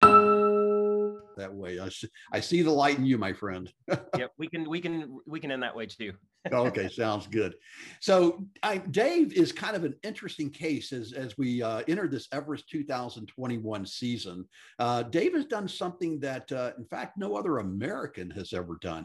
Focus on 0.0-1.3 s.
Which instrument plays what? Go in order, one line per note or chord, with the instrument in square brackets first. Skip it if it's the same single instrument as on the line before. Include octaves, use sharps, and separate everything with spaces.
[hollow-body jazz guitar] G#3 [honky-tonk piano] E6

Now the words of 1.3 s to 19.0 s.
that way. I, I see the light in you, my friend. yep, we can we can we can end that way too. Okay, sounds good. So, I, Dave is kind of an interesting case as as we uh, enter this Everest 2021 season. Uh, Dave has done something that, uh, in fact, no other American has ever done.